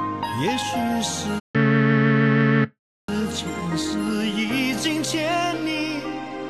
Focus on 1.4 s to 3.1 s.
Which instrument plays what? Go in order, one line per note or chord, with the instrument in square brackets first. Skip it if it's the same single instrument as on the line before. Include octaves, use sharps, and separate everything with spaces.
[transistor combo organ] C#3 A3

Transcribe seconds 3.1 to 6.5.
前世已经欠你